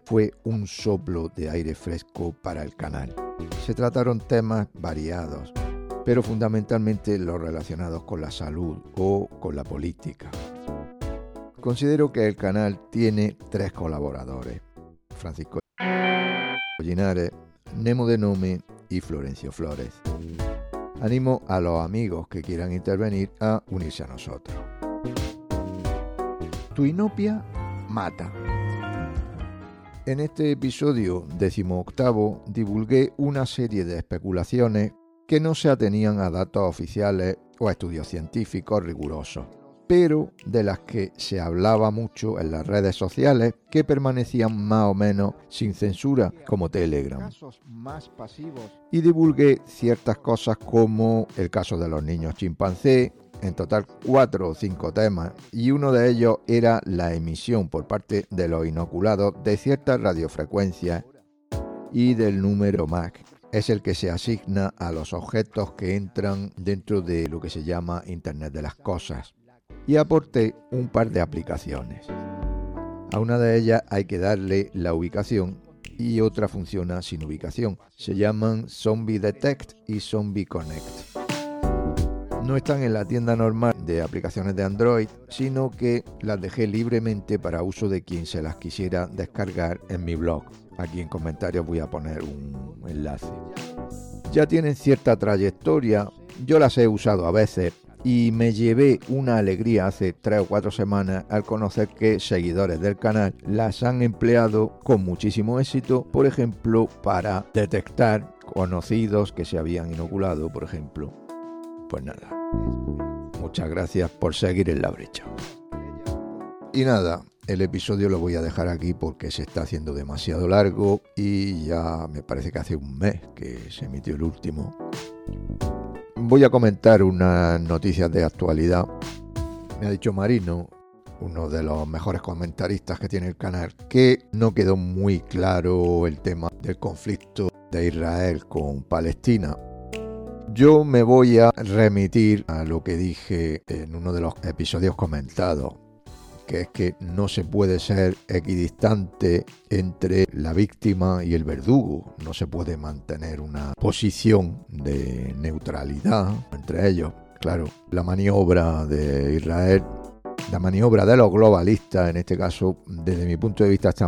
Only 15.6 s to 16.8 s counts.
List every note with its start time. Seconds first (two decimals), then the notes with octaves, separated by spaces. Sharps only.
15.80 C3 F#3 B3
16.04 G5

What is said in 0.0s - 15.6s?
fue un soplo de aire fresco para el canal. Se trataron temas variados, pero fundamentalmente los relacionados con la salud o con la política. Considero que el canal tiene tres colaboradores. Francisco